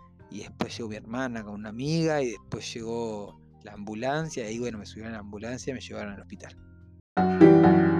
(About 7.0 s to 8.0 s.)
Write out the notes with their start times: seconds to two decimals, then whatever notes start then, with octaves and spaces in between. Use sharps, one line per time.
7.17 F#2 F#4
7.40 E3 G3 G4
7.63 F#2 F#4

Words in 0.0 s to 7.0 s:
y después llegó mi hermana con una amiga y después llegó la ambulancia y bueno, me subieron a la ambulancia y me llevaron al hospital.